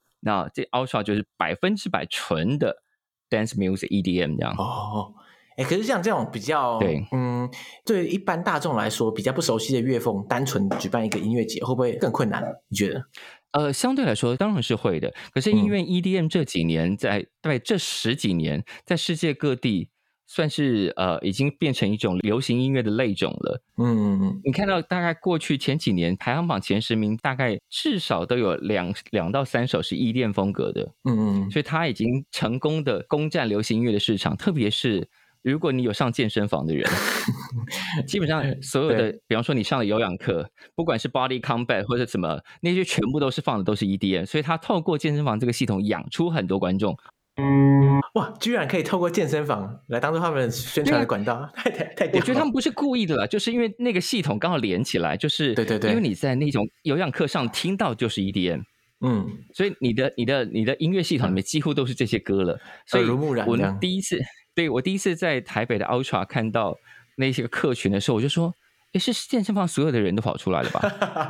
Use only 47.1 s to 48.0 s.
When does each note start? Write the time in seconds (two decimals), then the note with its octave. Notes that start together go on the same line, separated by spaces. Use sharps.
47.38 C#3
47.83 C#3